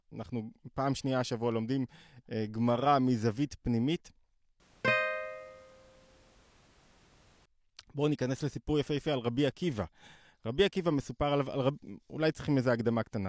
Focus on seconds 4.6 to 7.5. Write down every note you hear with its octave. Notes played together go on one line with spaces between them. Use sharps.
C5 D#5